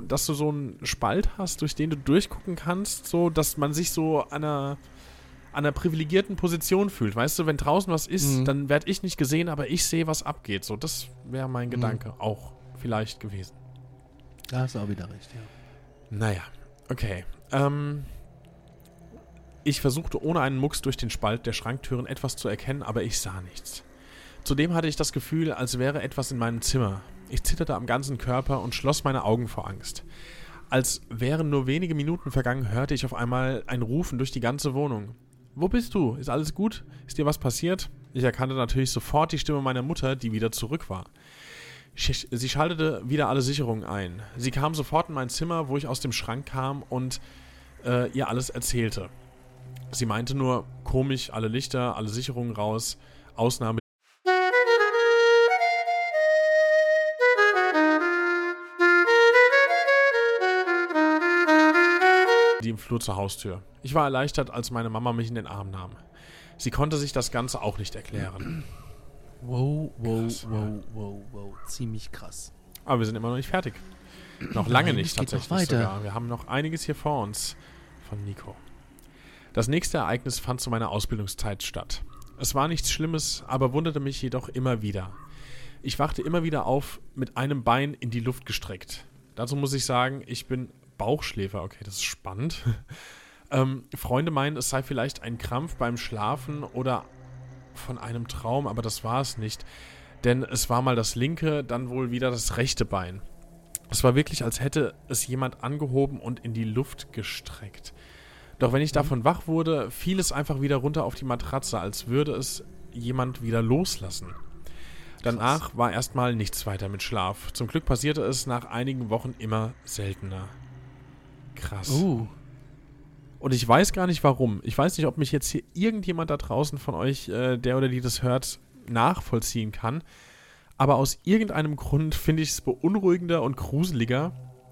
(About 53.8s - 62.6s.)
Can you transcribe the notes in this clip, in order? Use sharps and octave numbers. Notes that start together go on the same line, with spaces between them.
F#4
B4
A#4
G#4
A#4
F#5
F5
F5
D#5
B4
G#4
F#4
D#4
F4
F4
A#4
B4
C#5
F5
C#5
A#4
F#4
F4
F4
D#4
F4
D#4
F4
F#4
A#4